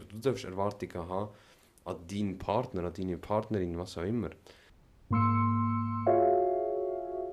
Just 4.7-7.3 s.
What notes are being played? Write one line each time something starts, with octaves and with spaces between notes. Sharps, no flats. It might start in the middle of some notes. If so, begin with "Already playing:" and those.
G#2 A#3 C6 E6 C#7
F4 F#4 G#4 C#5 E5 F5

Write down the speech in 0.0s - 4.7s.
Du darfst Erwartungen haben an deinen Partner, an deine Partnerin, was auch immer.